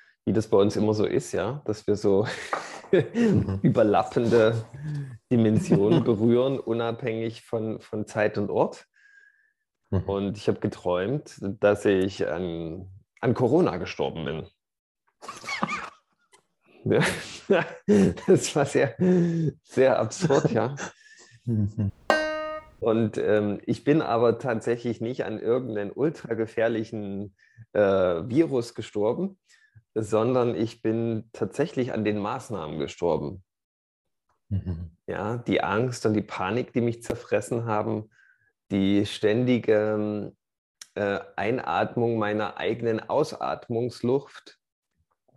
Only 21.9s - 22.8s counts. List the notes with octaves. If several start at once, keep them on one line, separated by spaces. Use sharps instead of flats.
D#4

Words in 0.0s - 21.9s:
wie das bei uns immer so ist, ja, dass wir so mhm. überlappende Dimensionen berühren, unabhängig von, von Zeit und Ort. Mhm. Und ich habe geträumt, dass ich an, an Corona gestorben bin. das war sehr, sehr absurd, ja. Mhm.